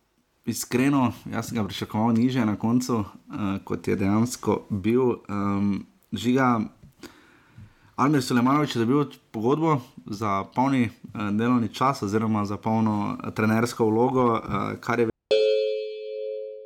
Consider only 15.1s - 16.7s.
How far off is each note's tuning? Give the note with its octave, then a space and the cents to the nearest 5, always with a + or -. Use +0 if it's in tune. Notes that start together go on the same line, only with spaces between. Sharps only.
A4 -35 C5 +45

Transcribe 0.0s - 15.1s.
iskreno, jaz sem ga pričakoval niže na koncu, uh, kot je dejansko bil. Um, žiga, Almir Sulemanovič je dobil pogodbo za polni uh, delovni čas, oziroma za polno uh, trenersko vlogo, uh, kar je